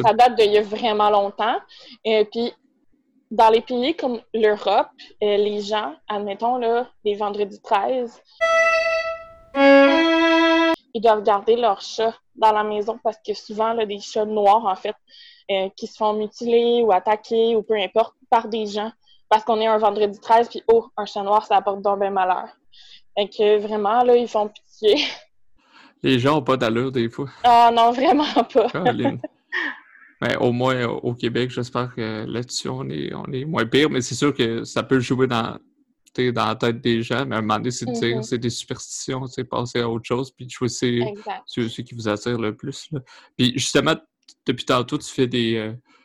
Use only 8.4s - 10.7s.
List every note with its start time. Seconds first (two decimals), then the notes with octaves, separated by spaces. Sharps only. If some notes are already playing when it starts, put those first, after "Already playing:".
Already playing: E5
9.57 C#4
9.91 E4